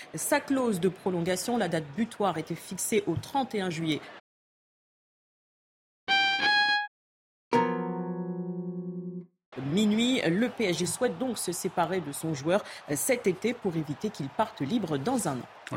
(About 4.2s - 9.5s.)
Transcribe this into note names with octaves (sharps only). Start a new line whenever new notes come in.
G5
G#5
F3 F#3 B3 A#4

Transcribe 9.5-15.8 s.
minuit. Le PSG souhaite donc se séparer de son joueur cet été pour éviter qu'il parte libre dans un an.